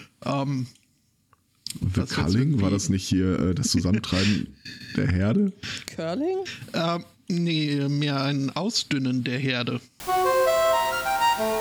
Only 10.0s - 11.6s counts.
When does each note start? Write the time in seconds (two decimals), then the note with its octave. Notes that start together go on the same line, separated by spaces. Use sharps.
10.08 F#4
10.25 C5
10.46 E5
10.73 A#5
10.92 F6
11.05 G5
11.21 A#5
11.39 A3